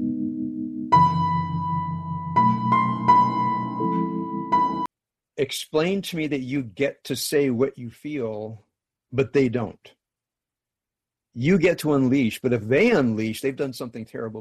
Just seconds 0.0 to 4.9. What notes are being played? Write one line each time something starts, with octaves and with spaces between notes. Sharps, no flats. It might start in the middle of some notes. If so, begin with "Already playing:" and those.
Already playing: G#3 B3 D#4
F#2 C#3 E3 B5
B2 F#3 A3 B5
C6
B5
F3 G#3 C4 E4 A4
B5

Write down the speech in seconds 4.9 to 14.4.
"Explain to me that you get to say what you feel." But they don't. You get to unleash, but if they unleash, they've done something terrible.